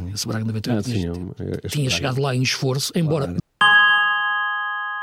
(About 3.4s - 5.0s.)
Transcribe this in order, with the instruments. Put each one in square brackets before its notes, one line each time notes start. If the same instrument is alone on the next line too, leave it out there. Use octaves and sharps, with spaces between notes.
[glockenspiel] G#5 C6 D#6 G#6 F7 G7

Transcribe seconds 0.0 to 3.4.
Uhum. Esse Braga de 98 ah, sim, tinha, tinha chegado lá em esforço, embora claro.